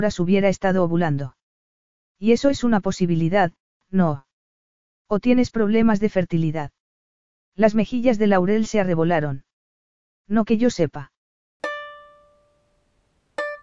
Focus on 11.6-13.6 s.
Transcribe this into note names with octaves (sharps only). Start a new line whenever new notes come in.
D5
D5